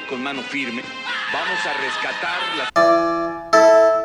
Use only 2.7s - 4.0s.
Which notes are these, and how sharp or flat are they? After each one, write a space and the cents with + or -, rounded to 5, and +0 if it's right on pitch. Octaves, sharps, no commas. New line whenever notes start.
E3 +30 D5 +0
E4 -10 A4 +0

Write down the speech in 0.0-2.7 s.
con mano firme vamos a rescatar la